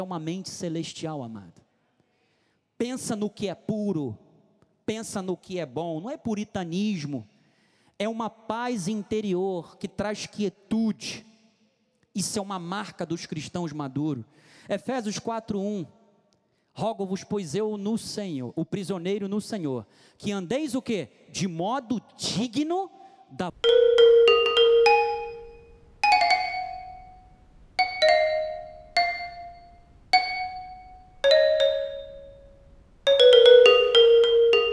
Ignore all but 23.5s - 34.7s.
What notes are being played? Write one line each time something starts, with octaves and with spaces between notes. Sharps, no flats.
A#4
B4
A#4
G#4
G#4
A#4
G#5
G#5
F#5
F5
F#5
F#5
D#5
F5
F5
F#5
C#5
D#5
C#5
C#5
B4
A#4
B4
G#4
A#4
A#4
G#4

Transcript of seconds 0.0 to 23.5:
uma mente celestial, amado. Pensa no que é puro, pensa no que é bom, não é puritanismo, é uma paz interior que traz quietude. Isso é uma marca dos cristãos maduros. Efésios 4:1 Rogo-vos, pois eu no Senhor, o prisioneiro no Senhor, que andeis o que? De modo digno da